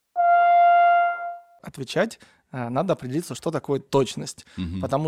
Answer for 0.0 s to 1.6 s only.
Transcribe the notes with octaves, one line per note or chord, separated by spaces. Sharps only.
F5